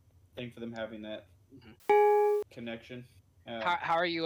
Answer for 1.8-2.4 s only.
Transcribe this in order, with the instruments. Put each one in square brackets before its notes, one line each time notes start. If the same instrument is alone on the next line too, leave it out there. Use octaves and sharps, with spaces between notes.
[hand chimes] G#4 G#5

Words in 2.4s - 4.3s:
connection. Uh, How, how are you?